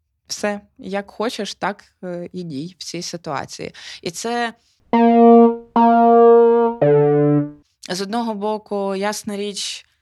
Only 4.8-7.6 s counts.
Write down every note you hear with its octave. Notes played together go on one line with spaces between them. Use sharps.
A#3
A#3
D3